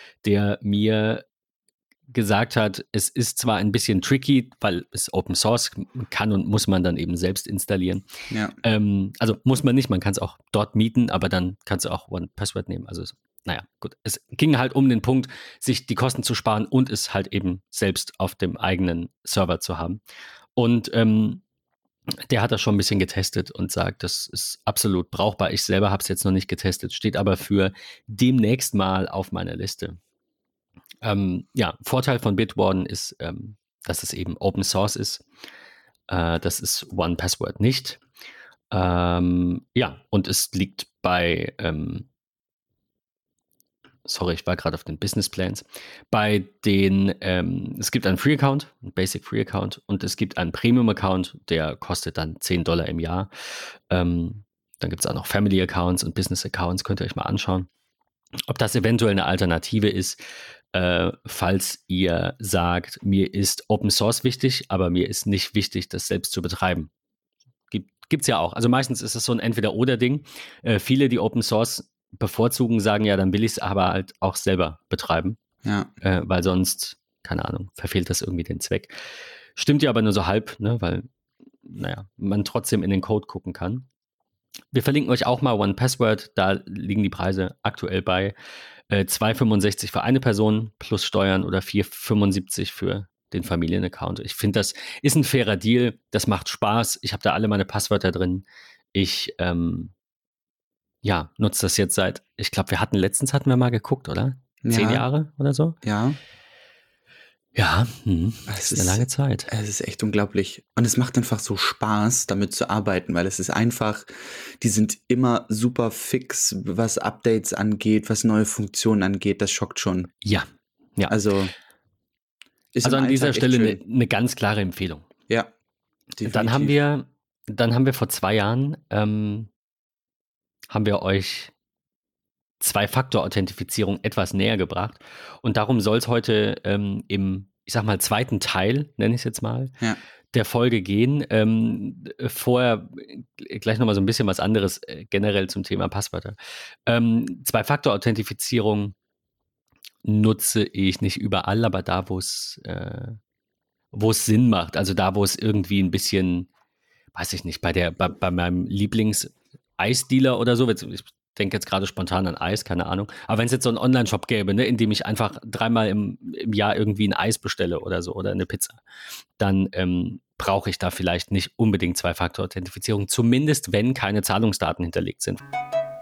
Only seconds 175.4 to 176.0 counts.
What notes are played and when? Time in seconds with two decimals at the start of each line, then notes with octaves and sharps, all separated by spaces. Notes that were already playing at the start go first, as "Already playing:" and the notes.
Already playing: C#3
175.53 B3 F#5
175.72 C#3 E5